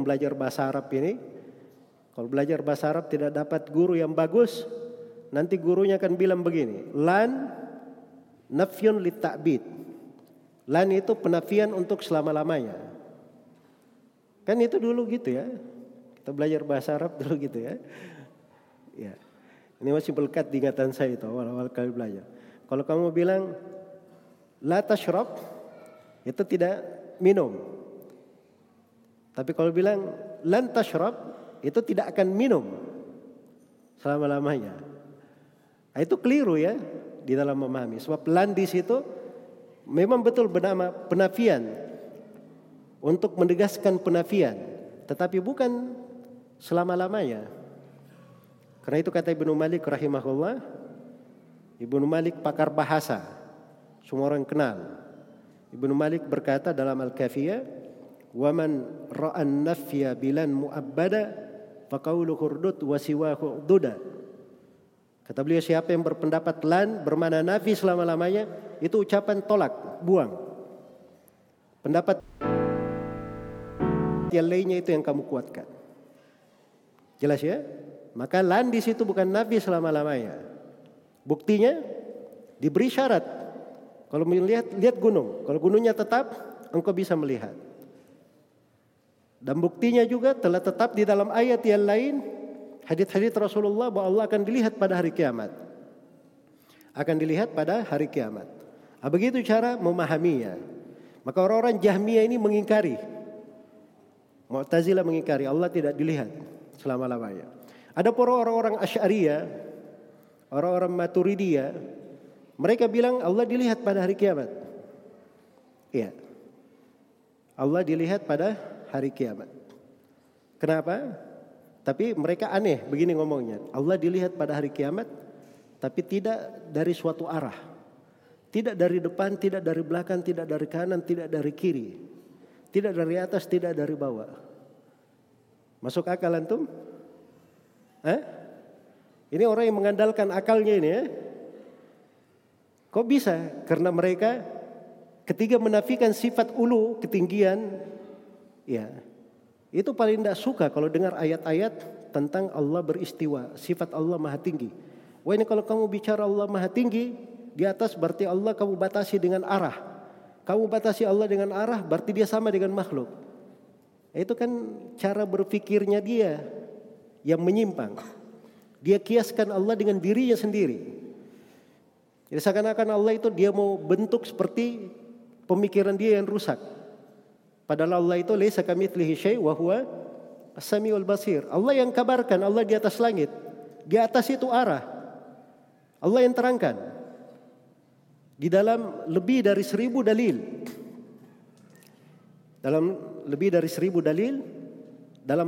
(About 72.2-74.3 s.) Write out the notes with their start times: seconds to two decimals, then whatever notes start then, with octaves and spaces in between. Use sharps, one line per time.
72.41 A2 E3 B3 D4 A4
73.80 E2 D3 F#3 A3